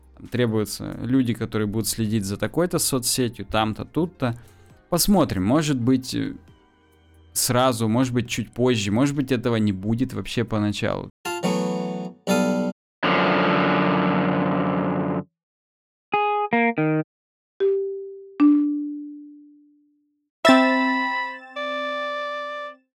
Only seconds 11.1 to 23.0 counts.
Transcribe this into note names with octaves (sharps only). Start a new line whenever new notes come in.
F4 F5 A5
E3 F#3 A3 B3
B1 G3 A4 D5 F5 D#6
F#2 D3 F3
G#4
A#3
D#3
G4
D4
C4 E5 B5 A6 E7
D5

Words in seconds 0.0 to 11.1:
требуются люди, которые будут следить за такой-то соцсетью, там-то, тут-то. Посмотрим, может быть, э, сразу, может быть, чуть позже, может быть, этого не будет вообще поначалу.